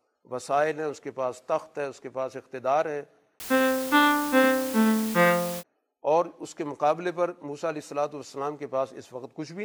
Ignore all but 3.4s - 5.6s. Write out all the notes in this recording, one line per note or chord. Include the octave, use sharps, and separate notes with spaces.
C4
D4
C4
A3
F3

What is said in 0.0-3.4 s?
وسائل ہیں، اس کے پاس تخت ہے اس کے پاس اقتدار ہے